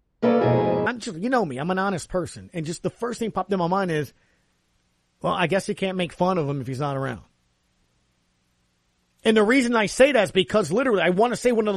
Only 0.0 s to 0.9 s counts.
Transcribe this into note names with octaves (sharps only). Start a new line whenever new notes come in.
A#3 C#4 A4 B4 C#5 D5
F2 G#2 B2 E4 G#4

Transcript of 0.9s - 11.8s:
I'm just, you know me, I'm an honest person, and just the first thing popped in my mind is, well, I guess you can't make fun of him if he's not around. And the reason I say that is because literally, I want to say one of